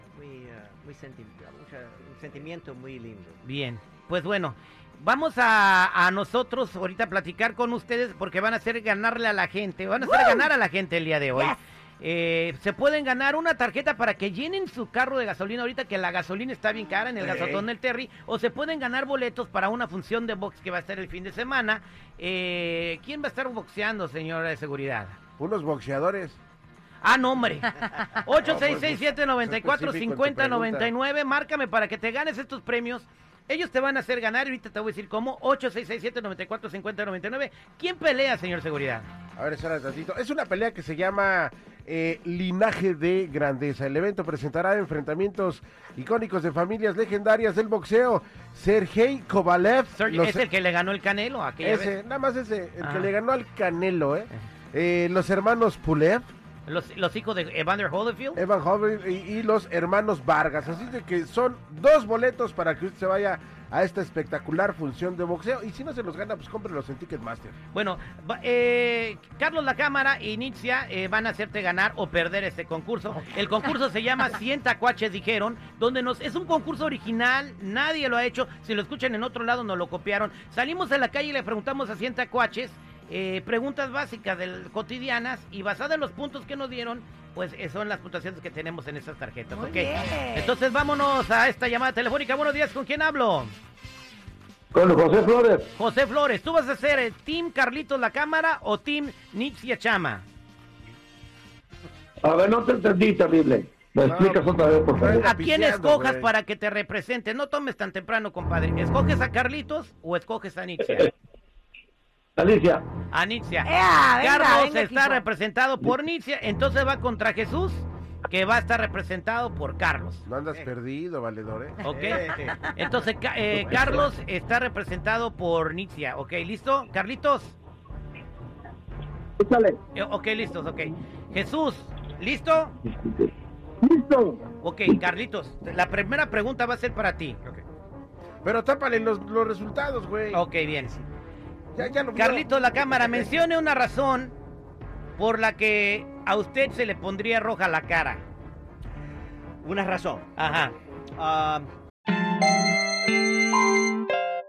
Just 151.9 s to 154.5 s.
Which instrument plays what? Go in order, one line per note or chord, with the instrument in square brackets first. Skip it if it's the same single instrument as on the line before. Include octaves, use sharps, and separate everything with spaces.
[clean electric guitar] F3 F#3 G#3 [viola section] A5
[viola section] G3 E5 [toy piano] D#5 G5 [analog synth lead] C7
[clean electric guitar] A3 [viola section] G4
[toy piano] A5 B5 C6
[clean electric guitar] C5 F5 [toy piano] D5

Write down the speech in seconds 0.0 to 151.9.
muy, uh, muy un sentimiento muy lindo. Bien, pues bueno. Vamos a, a, nosotros ahorita a platicar con ustedes porque van a hacer ganarle a la gente, van a hacer ganar a la gente el día de hoy. Eh, se pueden ganar una tarjeta para que llenen su carro de gasolina ahorita que la gasolina está bien cara en el gasotón del Terry. O se pueden ganar boletos para una función de box que va a estar el fin de semana. Eh, ¿Quién va a estar boxeando, señora de seguridad? Unos boxeadores. Ah, no, hombre. 8667-945099. Márcame para que te ganes estos premios. Ellos te van a hacer ganar, ahorita te voy a decir cómo. 8667-945099. ¿Quién pelea, señor Seguridad? A ver, espera tantito. Es una pelea que se llama eh, Linaje de Grandeza. El evento presentará enfrentamientos icónicos de familias legendarias del boxeo. Sergei Kovalev. es el que le ganó el Canelo Ese, nada más ese, el que le ganó al Canelo, ¿eh? eh los hermanos Pulev Los, los hijos de Evander Holyfield. Evan Holyfield y, los hermanos Vargas. Así de que son dos boletos para que usted se vaya a esta espectacular función de boxeo. Y si no se los gana, pues cómprelos en Ticketmaster. Bueno, eh, Carlos La Cámara y Nitzia eh, van a hacerte ganar o perder este concurso. El concurso se llama Sienta Cuaches, dijeron, donde nos es un concurso original, nadie lo ha hecho. Si lo escuchan en otro lado, nos lo copiaron. Salimos a la calle y le preguntamos a Sienta Cuaches eh, preguntas básicas del, cotidianas y basadas en los puntos que nos dieron, pues eh, son las puntuaciones que tenemos en esas tarjetas. Entonces vámonos a esta llamada telefónica. Buenos días, ¿con quién hablo? Con José Flores. José Flores, ¿tú vas a ser el Team Carlitos La Cámara o Team Nixia Chama? A ver, no te entendí, terrible. ¿Me explicas otra vez, por favor? ¿A quién escojas para que te represente? No tomes tan temprano, compadre. ¿Escoges a Carlitos o escoges a Nixia? Alicia. A Nitzia. Carlos está representado por Nitzia, entonces va contra Jesús, que va a estar representado por Carlos. No andas perdido, valedor, ¿eh? Ok. Entonces, eh, Carlos está representado por Nitzia. Ok, ¿listo? Carlitos. Sale. Eh, ok, listos, ok. Jesús, ¿listo? Listo. Ok, Carlitos, la primera pregunta va a ser para ti. Pero tápale los, los resultados, güey. Ok, bien. Carlitos, la cámara, mencione una razón por la que a usted se le pondría roja la cara. Una razón. Ajá. Ah,